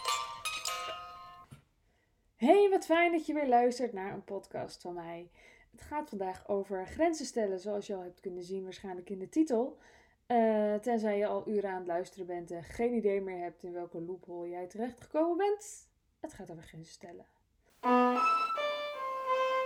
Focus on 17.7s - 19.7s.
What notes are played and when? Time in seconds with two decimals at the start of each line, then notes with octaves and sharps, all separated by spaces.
17.84 B3
18.18 E6
18.57 D5
18.95 C5
19.27 C5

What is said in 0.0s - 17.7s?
Hey, wat fijn dat je weer luistert naar een podcast van mij. Het gaat vandaag over grenzen stellen, zoals je al hebt kunnen zien waarschijnlijk in de titel. Uh, tenzij je al uren aan het luisteren bent en geen idee meer hebt in welke loophole jij terechtgekomen bent. Het gaat over grenzen stellen.